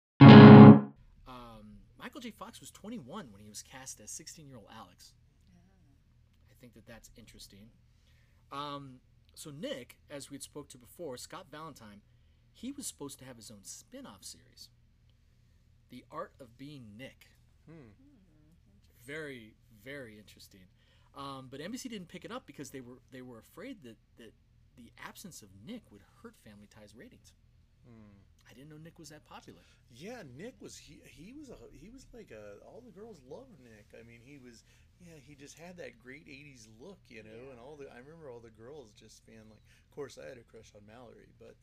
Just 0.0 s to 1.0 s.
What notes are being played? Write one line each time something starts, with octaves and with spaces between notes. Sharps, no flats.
A2 C#3 G#3